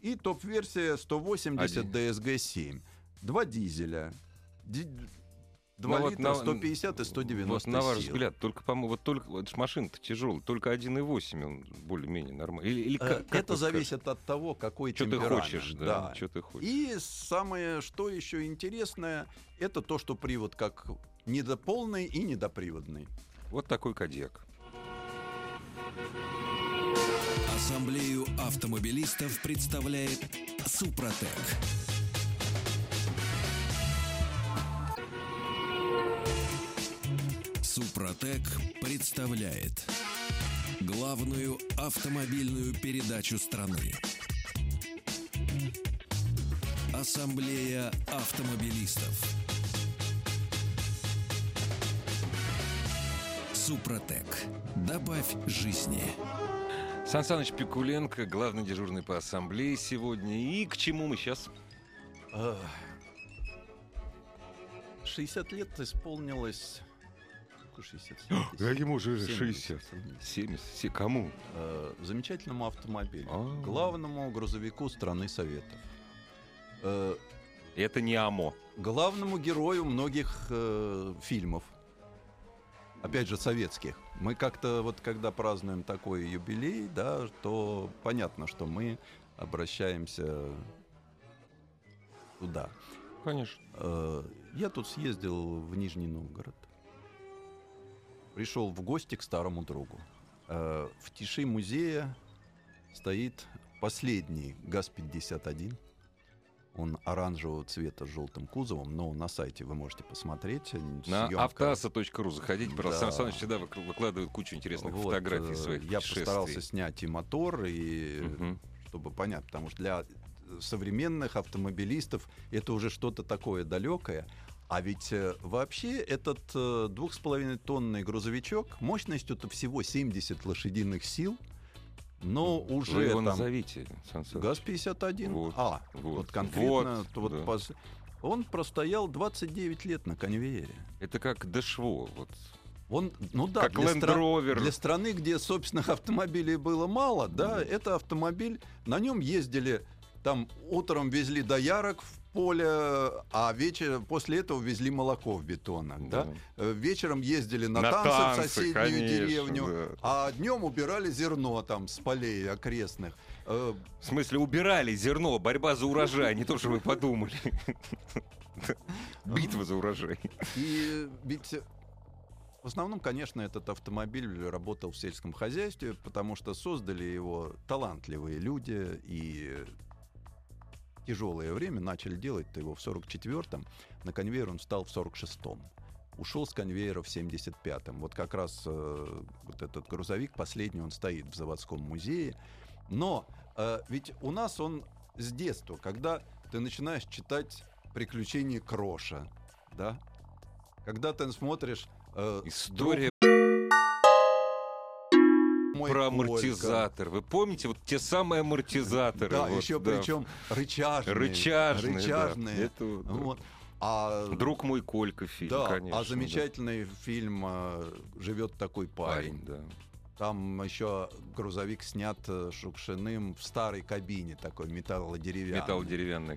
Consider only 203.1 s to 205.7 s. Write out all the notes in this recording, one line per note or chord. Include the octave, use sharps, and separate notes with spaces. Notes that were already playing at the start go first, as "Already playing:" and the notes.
A3 F#4 A#4 A#6 B6
A5 D6 F#6 A#6
C5 D5 D#5 G#5 C6 D#6
C4 D#4 F4